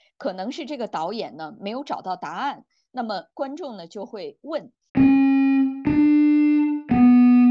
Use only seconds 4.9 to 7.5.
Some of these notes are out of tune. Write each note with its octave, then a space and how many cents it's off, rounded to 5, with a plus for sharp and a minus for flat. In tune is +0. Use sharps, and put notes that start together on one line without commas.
C#4 -35
D4 +25
B3 -5